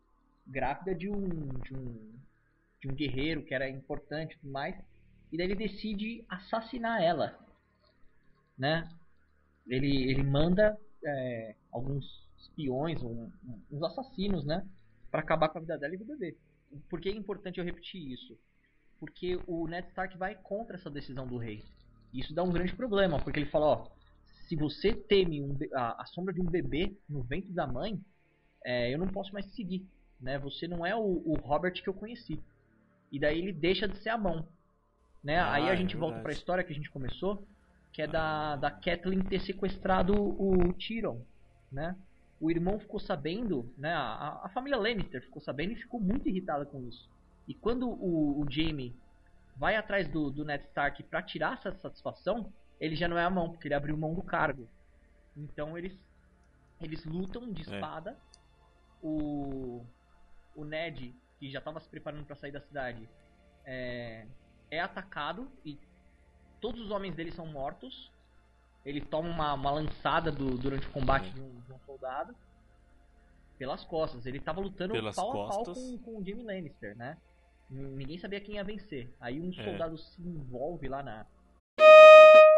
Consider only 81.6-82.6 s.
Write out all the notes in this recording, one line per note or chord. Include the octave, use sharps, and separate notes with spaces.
D#5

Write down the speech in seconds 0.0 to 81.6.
Grávida de um, de um, de um guerreiro que era importante e tudo mais. E daí ele decide assassinar ela. Né? Ele, ele manda é, alguns espiões, um- uns assassinos, né? Pra acabar com a vida dela e do bebê. Por que é importante eu repetir isso? Porque o Ned Stark vai contra essa decisão do rei. E isso dá um grande problema, porque ele fala, ó, se você teme um a, a sombra de um bebê no ventre da mãe, é, eu não posso mais seguir, né? Você não é o, o Robert que eu conheci. E daí ele deixa de ser a mão, né? Ah, Aí a é gente volta verdade. pra história que a gente começou, que é da, da Catelyn ter sequestrado o Tyrion, né? O irmão ficou sabendo, né? A, a família Lannister ficou sabendo e ficou muito irritada com isso. E quando o, o Jaime vai atrás do, do Ned Stark pra tirar essa satisfação, ele já não é a mão, porque ele abriu mão do cargo. Então eles eles lutam de É. espada. O o Ned, que já estava se preparando para sair da cidade, é, é atacado e todos os homens dele são mortos. Ele toma uma, uma lançada do- durante o combate de um, de um soldado pelas costas. Ele estava lutando Pelas pau a pau costas. com, com o Jaime Lannister, né? Ninguém sabia quem ia vencer. Aí um É. soldado se envolve lá na,